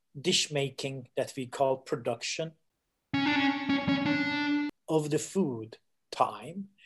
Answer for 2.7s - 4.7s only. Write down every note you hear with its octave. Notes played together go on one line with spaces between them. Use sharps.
C#4
D4
C#4
C#4
C#4
D4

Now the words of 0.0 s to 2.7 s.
dish making that we call production